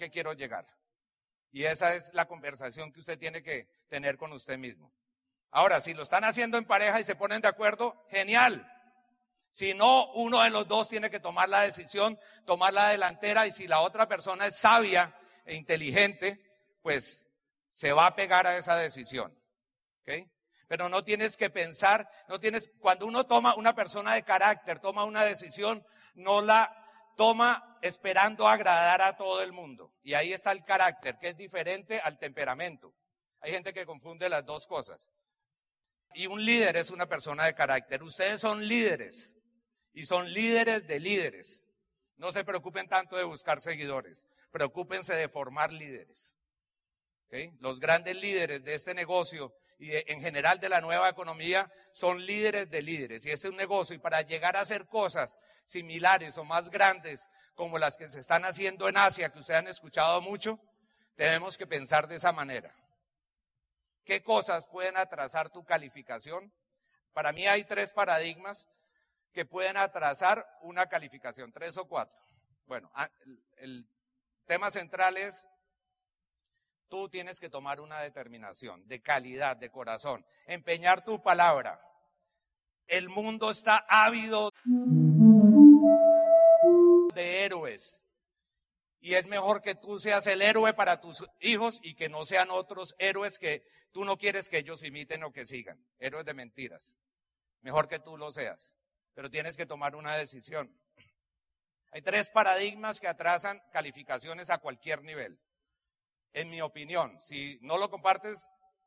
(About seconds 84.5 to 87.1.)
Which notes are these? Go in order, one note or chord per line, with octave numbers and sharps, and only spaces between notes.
B3
D#3
A3
G#3
D4
E5
E5
F4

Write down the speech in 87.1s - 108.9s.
de héroes. Y es mejor que tú seas el héroe para tus hijos y que no sean otros héroes que tú no quieres que ellos imiten o que sigan. Héroes de mentiras. Mejor que tú lo seas. Pero tienes que tomar una decisión. Hay tres paradigmas que atrasan calificaciones a cualquier nivel. En mi opinión, si no lo compartes,